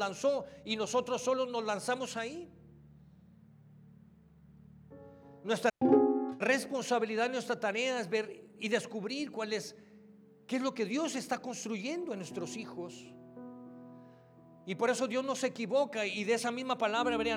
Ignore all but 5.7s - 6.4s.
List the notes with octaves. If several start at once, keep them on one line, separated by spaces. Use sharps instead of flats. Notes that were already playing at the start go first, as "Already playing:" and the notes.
C4 C#4 F4 G#4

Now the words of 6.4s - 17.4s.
responsabilidad, nuestra tarea es ver y descubrir cuál es, qué es lo que Dios está construyendo en nuestros hijos. Y por eso Dios no se equivoca y de esa misma palabra hebrea